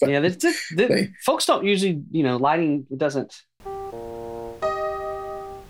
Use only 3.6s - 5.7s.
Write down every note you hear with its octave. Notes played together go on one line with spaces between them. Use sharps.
G4
A#2
G4 D#5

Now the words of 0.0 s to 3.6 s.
But yeah, the, the, the, they- folks don't usually, you know, lighting doesn't